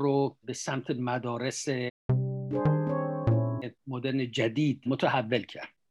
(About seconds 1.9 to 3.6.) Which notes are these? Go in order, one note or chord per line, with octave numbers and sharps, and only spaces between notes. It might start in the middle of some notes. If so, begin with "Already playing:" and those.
C3 G3
D4 G#4 C5
D#3
C4 C#5
A#2 C#4 E4